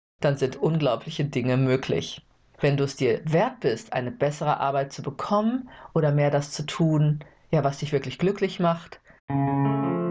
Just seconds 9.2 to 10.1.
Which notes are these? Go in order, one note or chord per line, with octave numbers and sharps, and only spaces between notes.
C#3
C#3
A3
F3